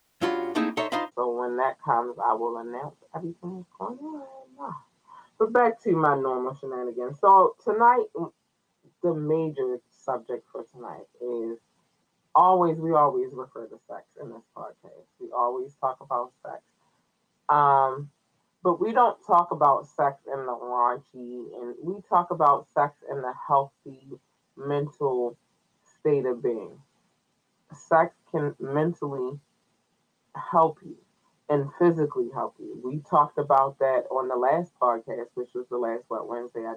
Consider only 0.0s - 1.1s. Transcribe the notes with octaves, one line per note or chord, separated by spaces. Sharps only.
G2 C#4 F4 F#4 B5
A3 A#3 C4 D#4 E4 G#4
D#4 A4 C5 C#5 D#5 E5
D#4 F4 C5 D#5 F5 B5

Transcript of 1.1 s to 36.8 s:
So when that comes, I will announce everything that's going on. But back to my normal shenanigans. So tonight, the major subject for tonight is always we always refer to sex in this podcast. We always talk about sex. Um, but we don't talk about sex in the raunchy, and we talk about sex in the healthy mental state of being. Sex can mentally help you and physically help you. We talked about that on the last podcast, which was the last Wet Wednesday I